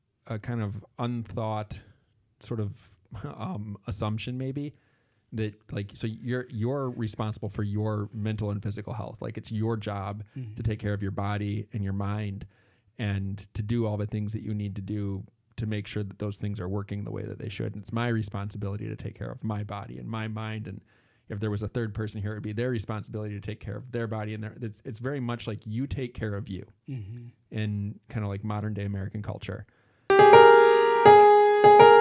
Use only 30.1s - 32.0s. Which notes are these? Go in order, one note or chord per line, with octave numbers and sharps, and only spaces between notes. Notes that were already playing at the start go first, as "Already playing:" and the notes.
Already playing: G4
G#4
A#4
G#4
G#4
A#4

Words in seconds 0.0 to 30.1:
a kind of unthought sort of um, assumption maybe that like so you're you're responsible for your mental and physical health. Like it's your job to take care of your body and your mind and to do all the things that you need to do to make sure that those things are working the way that they should. And it's my responsibility to take care of my body and my mind. And if there was a third person here it would be their responsibility to take care of their body. And their it's, it's very much like you take care of you in kind of like modern day american culture.